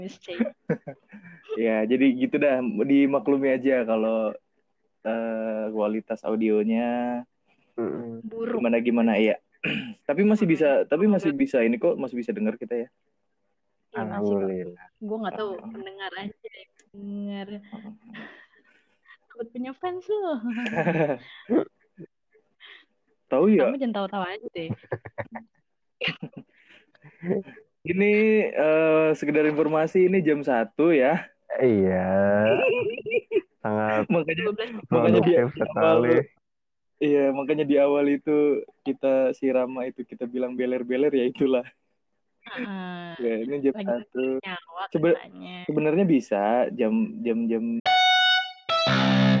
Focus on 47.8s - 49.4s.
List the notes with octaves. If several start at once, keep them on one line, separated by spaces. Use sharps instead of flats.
F#5
E5
C2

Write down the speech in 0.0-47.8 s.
mistake. Ya, jadi gitu dah dimaklumi aja kalau eh, kualitas audionya Mm-mm. Buruk. gimana gimana ya. tapi masih bisa, tapi masih bisa ini kok masih bisa dengar kita ya. Ya, kok. Alhamdulillah. Gue nggak tahu pendengar aja dengar. dapat punya fans lo. Tahu ya, Kamu jangan tahu-tahu aja deh. ini eh, sekedar informasi ini jam satu ya. Iya, sangat Makanya 12 makanya di produktif sekali. Iya, makanya di awal itu kita si Rama itu kita bilang beler-beler ya itulah. Heeh. Ya, ini jam satu. Sebe-. Sebenarnya bisa jam jam-jam